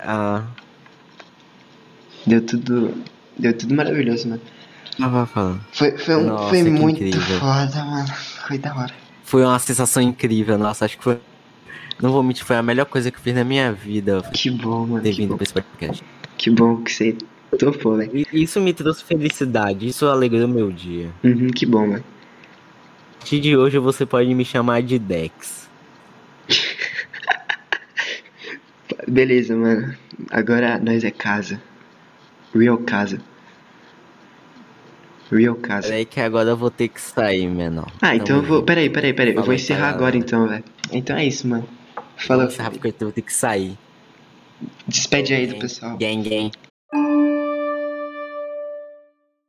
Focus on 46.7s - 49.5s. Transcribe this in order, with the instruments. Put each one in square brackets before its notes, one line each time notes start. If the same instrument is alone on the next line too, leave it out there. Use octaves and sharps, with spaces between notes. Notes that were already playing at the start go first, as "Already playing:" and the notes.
[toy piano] D4 A5 C6 [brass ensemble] D5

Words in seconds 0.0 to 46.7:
Ah, Deu tudo. Deu tudo maravilhoso, mano. tava falando. Foi, foi, um- Nossa, foi muito incrível. foda, mano. Foi da hora. Foi uma sensação incrível, nossa, acho que foi. Não vou mentir, foi a melhor coisa que eu fiz na minha vida Que bom, mano. ter vindo bom, pra esse podcast. que bom que você topou, velho. E isso me trouxe felicidade, isso alegrou meu dia. Uhum, que bom, mano. A partir de hoje você pode me chamar de Dex. Beleza, mano. Agora nós é casa. Real casa. Real casa. Peraí que agora eu vou ter que sair, menor. Ah, então eu Tamo vou. Peraí, peraí, peraí. Eu vou encerrar agora então, velho. Então é isso, mano. Fala. Vamos encerrar porque eu vou ter que sair. Despede aí do pessoal. Gang, gang.